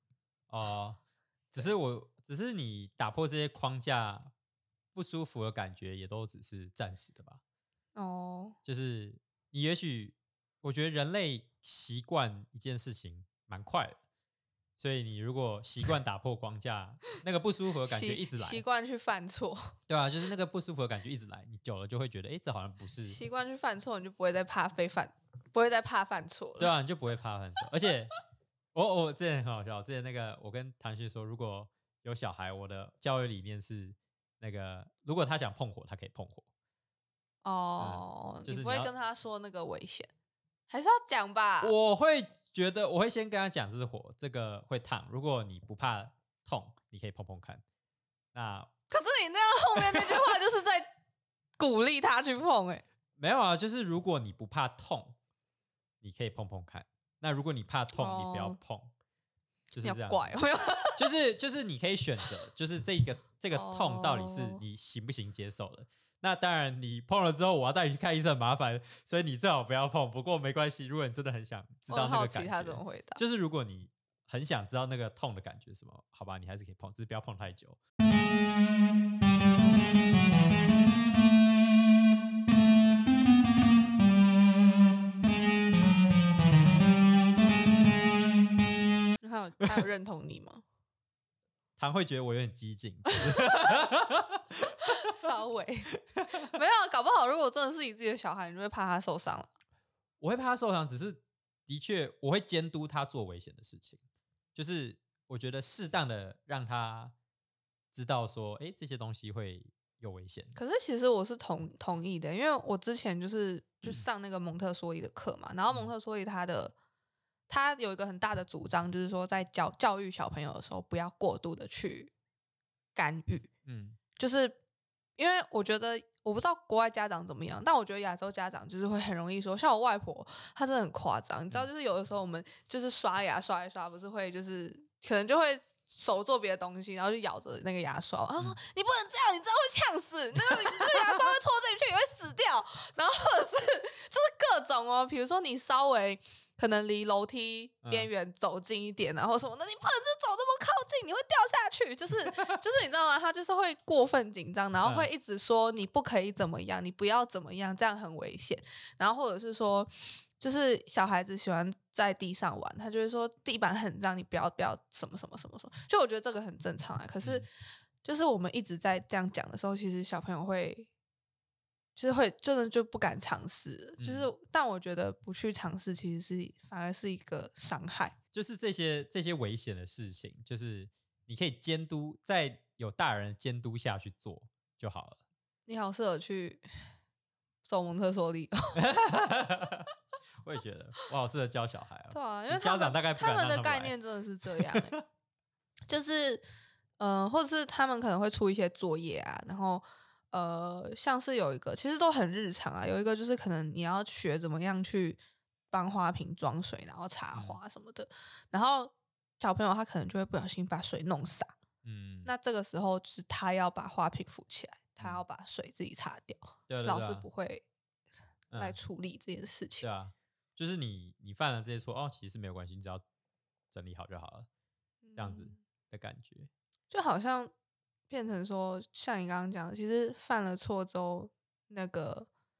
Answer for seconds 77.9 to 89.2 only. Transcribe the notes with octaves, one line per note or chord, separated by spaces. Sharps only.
A3
G#3
G3
G3
A3
A3
G#3
G#3
F#3
E3
G#3
A3
A#3
A3
A#3
A3
C4
B3
A#3
B3
A#3
G3
A3
G#3
F3
F#3
F3
E3
D#3
F#3
G3
A3
G#3
A3
G#3
G#3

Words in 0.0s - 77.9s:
哦，只是我，只是你打破这些框架，不舒服的感觉也都只是暂时的吧。哦，就是你也许，我觉得人类习惯一件事情蛮快的，所以你如果习惯打破框架，那个不舒服的感觉一直来，习惯去犯错， 对啊，就是那个不舒服的感觉一直来，你久了就会觉得，哎，这好像不是，习惯去犯错，你就不会再怕被犯，不会再怕犯错了。对啊，你就不会怕犯错。而且我我之前很好笑，之前那个我跟唐旭说，如果有小孩，我的教育理念是那个，如果他想碰火，他可以碰火。哦，就是你要跟他说那个危险，还是要讲吧？我会觉得我会先跟他讲这是火，这个会烫。如果你不怕痛，你可以碰碰看。那可是你那样后面那句话就是在鼓励他去碰、欸， 没有啊，就是如果你不怕痛，你可以碰碰看。那如果你怕痛，你不要哦碰，就是这样。怪哦，就是就是你可以选择，就是这个这个痛到底是哦你行不行接受的。那当然，你碰了之后，我要带你去看医生很麻烦，所以你最好不要碰。不过没关系，如果你真的很想知道那个感觉，他怎么回答。就是如果你很想知道那个痛的感觉是什么，好吧，你还是可以碰，只是不要碰太久。